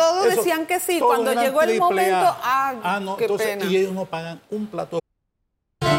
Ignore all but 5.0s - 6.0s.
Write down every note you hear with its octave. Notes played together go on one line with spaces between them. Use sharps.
D3 F4 E5 F#5